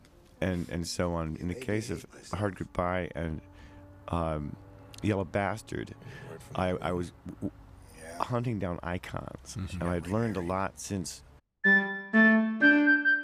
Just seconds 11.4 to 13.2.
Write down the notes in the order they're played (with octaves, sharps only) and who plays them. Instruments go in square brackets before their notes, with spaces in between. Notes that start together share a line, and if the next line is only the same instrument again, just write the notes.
[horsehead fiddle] G3 [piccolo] A6
[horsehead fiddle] A3 [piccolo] A6
[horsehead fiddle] D4 [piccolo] G6
[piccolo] G6
G6